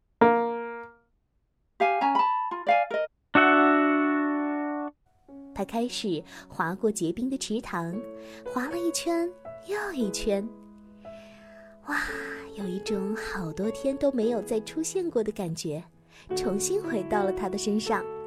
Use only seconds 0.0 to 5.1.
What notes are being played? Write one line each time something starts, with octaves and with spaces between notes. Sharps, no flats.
A#3
G4 F5 G#5
C#4 G#5 A#5
A5 B5
F4
D5 F5 G#5
A#4 D#5
D4 F#4 E5 F#5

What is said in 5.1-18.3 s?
它开始划过结冰的池塘，划了一圈又一圈。哇，有一种好多天都没有再出现过的感觉，重新回到了他的身上。